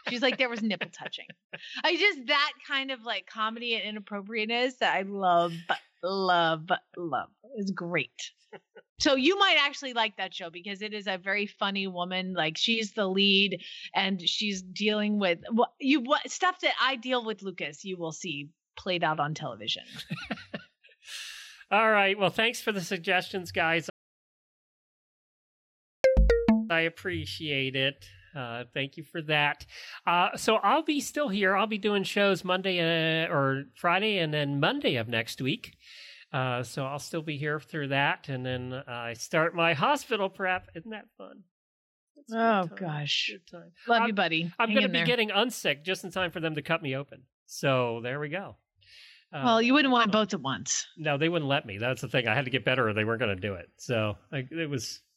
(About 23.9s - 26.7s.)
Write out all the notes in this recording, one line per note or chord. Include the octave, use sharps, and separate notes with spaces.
C5
G#1
A#4
A3